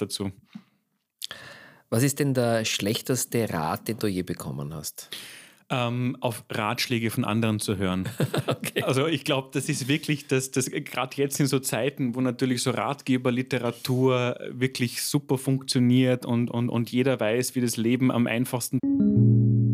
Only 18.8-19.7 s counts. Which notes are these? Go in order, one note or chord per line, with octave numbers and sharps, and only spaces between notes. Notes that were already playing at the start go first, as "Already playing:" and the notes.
C#4
G#3
A#2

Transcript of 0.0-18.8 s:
dazu. Was ist denn der schlechteste Rat, den du je bekommen hast? Ähm, auf Ratschläge von anderen zu hören. okay. Also ich glaube, das ist wirklich, das, das gerade jetzt in so Zeiten, wo natürlich so Ratgeberliteratur wirklich super funktioniert und, und, und jeder weiß, wie das Leben am einfachsten